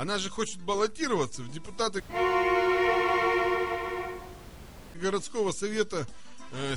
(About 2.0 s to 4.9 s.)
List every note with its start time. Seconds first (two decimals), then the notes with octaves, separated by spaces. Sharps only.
2.12 F4 F#4 A#4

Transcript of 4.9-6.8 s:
городского совета э,